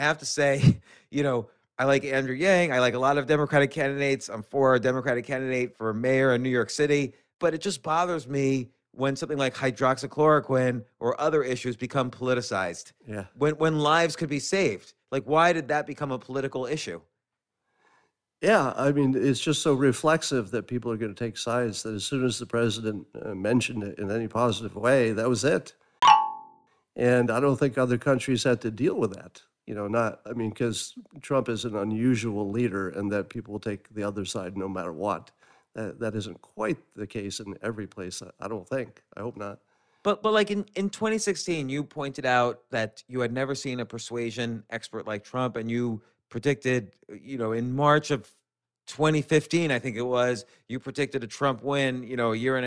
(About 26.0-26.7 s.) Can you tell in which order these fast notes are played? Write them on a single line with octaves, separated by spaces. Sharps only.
B5 C#6 A5 G#5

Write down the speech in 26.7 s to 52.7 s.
And I don't think other countries had to deal with that you know, not, I mean, because Trump is an unusual leader and that people will take the other side no matter what. That, that isn't quite the case in every place, I don't think. I hope not. But but like in, in 2016, you pointed out that you had never seen a persuasion expert like Trump, and you predicted, you know, in March of 2015, I think it was, you predicted a Trump win, you know, a year and